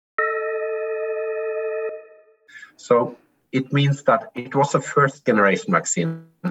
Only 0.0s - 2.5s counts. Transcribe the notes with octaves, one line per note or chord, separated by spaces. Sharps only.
A4 D#5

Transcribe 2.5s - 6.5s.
So it means that it was a first generation vaccine